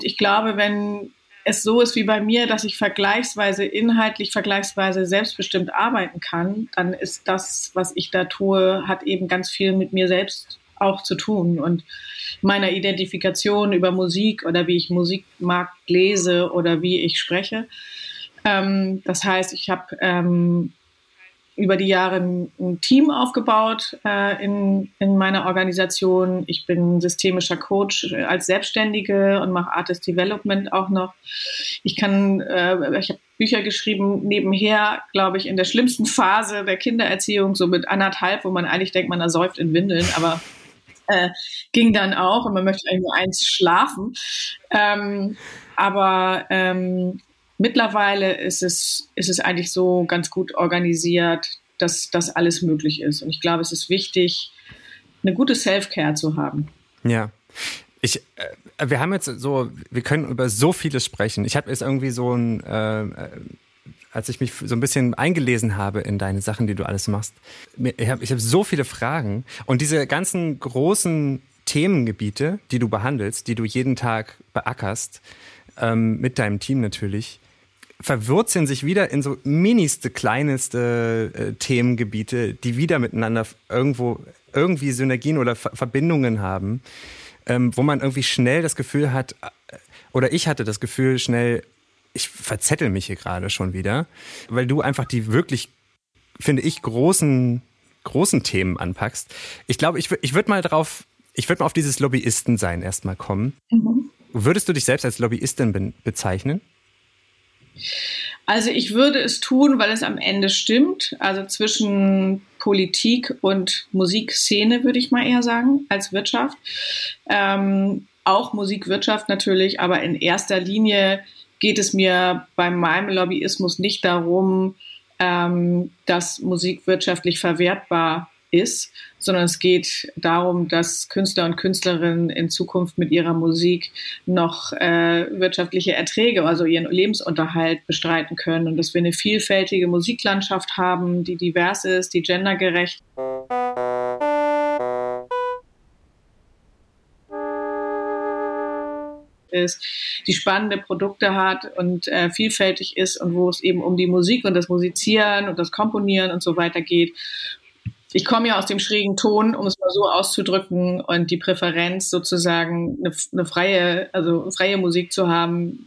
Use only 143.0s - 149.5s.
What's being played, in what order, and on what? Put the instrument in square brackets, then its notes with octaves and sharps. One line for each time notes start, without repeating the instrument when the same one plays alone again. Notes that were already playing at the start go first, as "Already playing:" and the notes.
[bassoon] C3
B3
B2
D4
B2
B4
[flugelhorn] D4 [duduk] G#4